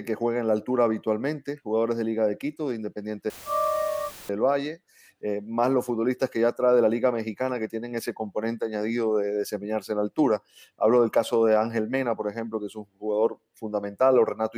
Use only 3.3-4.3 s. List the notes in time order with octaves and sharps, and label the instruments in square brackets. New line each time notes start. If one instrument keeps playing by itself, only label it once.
[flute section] D5 D#5 C#6 D6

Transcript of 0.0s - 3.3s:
que juega en la altura habitualmente, jugadores de Liga de Quito, de Independiente